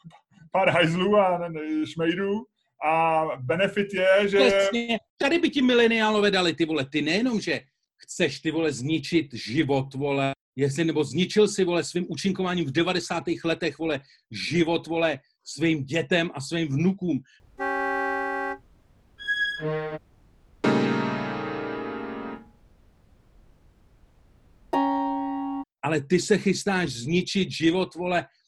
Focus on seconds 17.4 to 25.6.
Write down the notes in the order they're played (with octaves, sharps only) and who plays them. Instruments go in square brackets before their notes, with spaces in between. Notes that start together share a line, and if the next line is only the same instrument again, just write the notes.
[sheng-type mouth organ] C#4 G4
[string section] G#6
D#3
[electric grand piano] A#2 C#3 G3 A3 A#3 D#4
[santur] C#4 G5 G#5 A#5